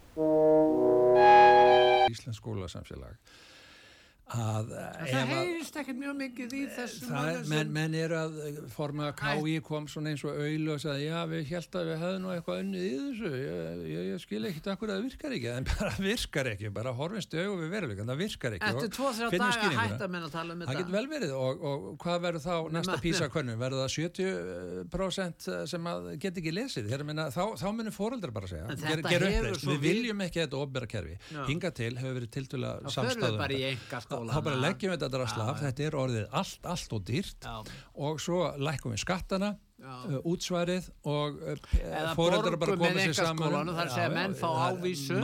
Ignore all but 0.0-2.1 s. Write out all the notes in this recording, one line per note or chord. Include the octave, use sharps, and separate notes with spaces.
D#3
B2
G#5
G5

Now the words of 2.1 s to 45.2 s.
Íslands skólasamfélag Að, það heyrist ekkert mjög mikið í þessu menn, menn er að forma að K.I. kom svona eins og auðlu og sagði já við held að við hefðum eitthvað önnið í þessu. Ég, ég, ég skil ekkert akkur að það virkar ekki. En bara virkar ekki, bara horfinst auðvitað við veruleikann, það virkar ekki. Eftir tvo-þrjá daga hægt að menna að tala um þetta. Það getur vel verið og, og hvað verður þá næsta písakönnu, verður það 70% sem get ekki lesið? Minna, þá, þá munir fóreldrar bara segja ger, ger við viljum ekki þetta ofbera kerfi. Hinga til hefur verið tiltöla skóla þá bara leggjum við þetta drastlaf þetta er orðið allt, allt og dýrt. Já. og svo lækum við skattana Uh, útsvarið og uh, fóreldrar bara komið sér saman. þar segja menn fá ávísun